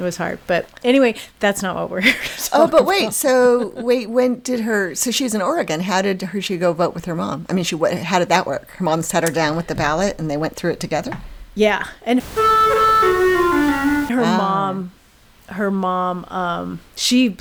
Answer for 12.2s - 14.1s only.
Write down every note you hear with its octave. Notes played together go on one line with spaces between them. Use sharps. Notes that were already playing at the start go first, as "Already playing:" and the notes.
A4
C#5
A4
F#4
F#4
F4
D4
C#4
D4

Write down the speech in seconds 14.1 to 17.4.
her Ah. mom, her mom, um, she